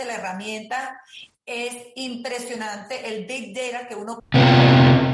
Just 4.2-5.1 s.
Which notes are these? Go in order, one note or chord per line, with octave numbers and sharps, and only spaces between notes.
C3 B3 C#4 F4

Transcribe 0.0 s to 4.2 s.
la herramienta, es impresionante el big data que uno